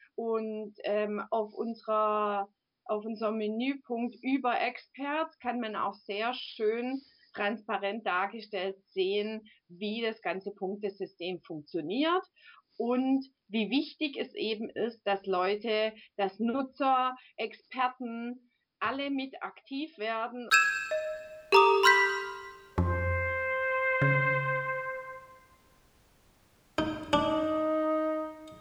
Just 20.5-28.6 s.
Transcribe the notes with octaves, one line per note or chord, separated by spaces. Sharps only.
E6 G6 G#6 D#7 E7
D#5
G4 A4 A#5 D6 D#6
B5 C6 F6 G6 B6
F2 C5
C#3
D#4
D4 D#4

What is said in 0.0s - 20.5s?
Und ähm, auf unserer auf unserem Menüpunkt über Experts kann man auch sehr schön transparent dargestellt sehen, wie das ganze Punktesystem funktioniert und wie wichtig es eben ist, dass Leute, dass Nutzer, Experten alle mit aktiv werden,